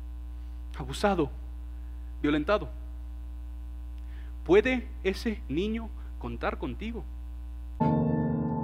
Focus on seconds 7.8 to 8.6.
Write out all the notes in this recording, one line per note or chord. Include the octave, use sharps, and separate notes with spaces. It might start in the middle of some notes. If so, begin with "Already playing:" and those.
Already playing: F1 D#2 D#3 A5